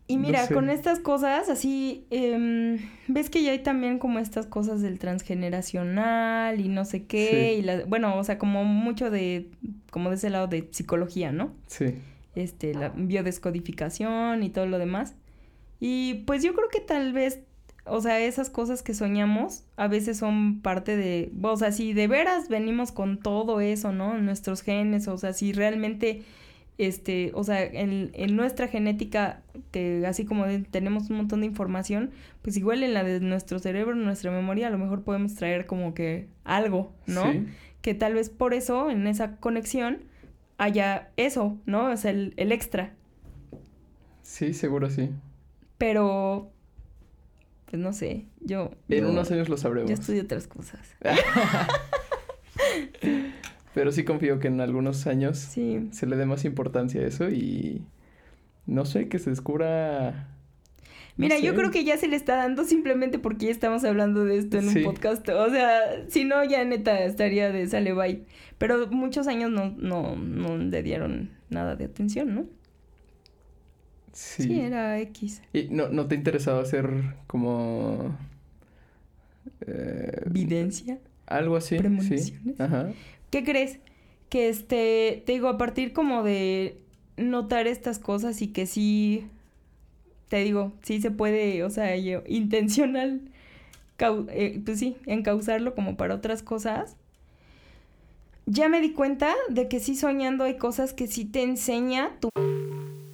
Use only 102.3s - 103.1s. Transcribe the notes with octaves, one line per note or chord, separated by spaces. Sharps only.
D3 G4
D3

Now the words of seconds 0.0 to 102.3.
Y no mira, sé. con estas cosas, así, em, ves que ya hay también como estas cosas del transgeneracional y no sé qué, Sí. y la, bueno, o sea, como mucho de, como de ese lado de psicología, ¿no? Sí. Este, la biodescodificación y todo lo demás. Y pues yo creo que tal vez, o sea, esas cosas que soñamos a veces son parte de, o sea, si de veras venimos con todo eso, ¿no? Nuestros genes, o sea, si realmente, este, o sea, en, en nuestra genética, que así como tenemos un montón de información, pues igual en la de nuestro cerebro, en nuestra memoria, a lo mejor podemos traer como que algo, ¿no? Sí. que tal vez por eso, en esa conexión, haya eso, ¿no? O sea, el, el extra. Sí, seguro sí. Pero, pues no sé, yo... En yo- unos años lo sabremos. Yo estudio otras cosas. Pero sí confío que en algunos años Sí. se le dé más importancia a eso y no sé, que se descubra. Mira, yo creo que ya se le está dando simplemente porque ya estamos hablando de esto en Sí. un podcast. O sea, si no, ya neta estaría de sale bye. Pero muchos años no, no, no le dieron nada de atención, ¿no? Sí. Sí, era X. ¿Y no, no te interesaba hacer como. eh, Videncia. algo así? Sí. Ajá. ¿Qué crees? Que este, te digo, a partir como de notar estas cosas y que sí, te digo, sí se puede, o sea, yo, intencional, eh, pues sí, encauzarlo como para otras cosas. Ya me di cuenta de que sí soñando hay cosas que sí te enseña tu